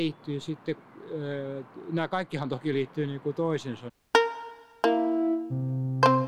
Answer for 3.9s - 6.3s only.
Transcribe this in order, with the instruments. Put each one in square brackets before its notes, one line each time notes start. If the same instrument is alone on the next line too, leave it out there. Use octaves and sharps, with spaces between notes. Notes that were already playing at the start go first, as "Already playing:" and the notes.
[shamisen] A#4
[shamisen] A#3 [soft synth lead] E4
[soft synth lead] C3
[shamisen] C4 C5